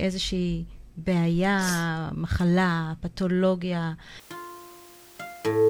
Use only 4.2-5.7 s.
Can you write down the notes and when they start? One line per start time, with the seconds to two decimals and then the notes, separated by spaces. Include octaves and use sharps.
4.31 F4
5.19 F5
5.45 A2